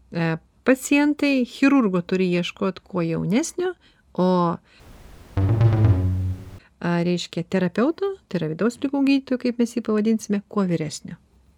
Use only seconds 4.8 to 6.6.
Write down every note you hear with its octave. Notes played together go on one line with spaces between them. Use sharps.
G2
A#2
A#2
A2
F#2